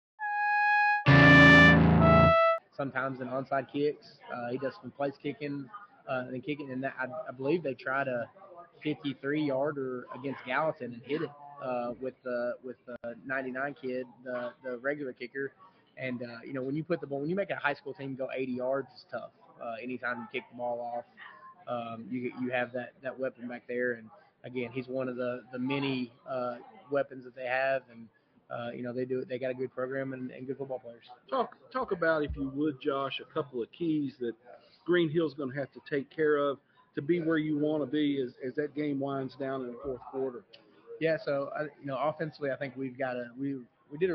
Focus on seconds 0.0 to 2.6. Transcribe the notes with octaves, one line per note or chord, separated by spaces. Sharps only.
G#5
E2 C#3 D5
E5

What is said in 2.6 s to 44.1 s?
sometimes in onside kicks uh, he does some place kicking uh, and kicking and that, I, I believe they tried a 53 yarder against Gallatin and hit it uh, with the with the 99 kid, the the regular kicker. And uh, you know when you put the ball, when you make a high school team go 80 yards, it's tough. Uh, anytime you kick the ball off, um, you you have that that weapon back there. And again, he's one of the the many uh, weapons that they have. And uh, you know they do they got a good program and, and good football players. Talk talk about if you would, Josh, a couple of keys that Green Hill's going to have to take care of to be where you want to be as, as that game winds down in the fourth quarter? Yeah, so uh, you know, offensively, I think we've got a we we did a